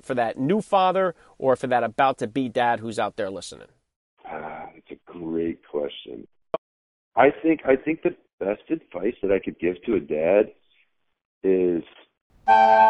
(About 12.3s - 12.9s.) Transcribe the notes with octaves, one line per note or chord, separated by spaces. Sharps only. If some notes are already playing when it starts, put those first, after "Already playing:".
A3 G5